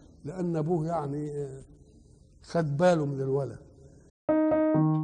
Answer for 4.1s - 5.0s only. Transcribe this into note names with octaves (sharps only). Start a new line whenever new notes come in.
D#4
D#4
D#3